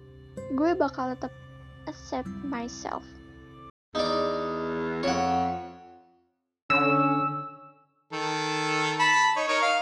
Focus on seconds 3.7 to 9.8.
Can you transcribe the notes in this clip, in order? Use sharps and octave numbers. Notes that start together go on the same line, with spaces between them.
E2 D#4 D5
F2 C#5 F#5
D3 C#4 E6
D#3 A4
A5 B5
D#4 C#5
D#4 A#4 C#5
F5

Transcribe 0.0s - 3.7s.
gue bakal tetap accept myself.